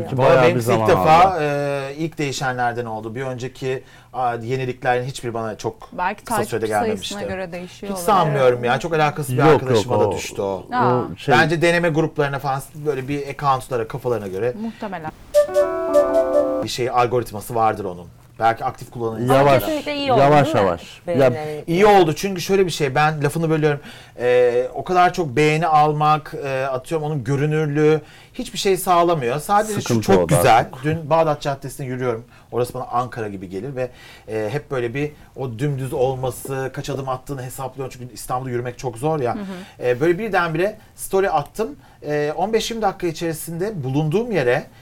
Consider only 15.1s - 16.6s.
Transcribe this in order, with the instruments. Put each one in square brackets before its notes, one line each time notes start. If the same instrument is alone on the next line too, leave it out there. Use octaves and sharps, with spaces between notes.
[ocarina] D5
[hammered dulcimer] F#4
[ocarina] D5
[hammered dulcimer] E4
D4
[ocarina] D5
[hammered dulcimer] C4
D4
[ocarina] E5
D5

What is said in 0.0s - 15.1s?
Benimki Valla bayağı bir benim ilk zaman defa aldı. e, ilk değişenlerden oldu. Bir önceki a, yeniliklerin hiçbir bana çok Belki kısa sürede takipçi gelmemişti. sayısına göre değişiyor. Hiç olabilir. sanmıyorum ya. Çok alakasız bir Yok, arkadaşıma yok, da o- düştü o. Aa. O şey, Bence deneme gruplarına falan böyle bir accountlara, kafalarına göre Muhtemelen.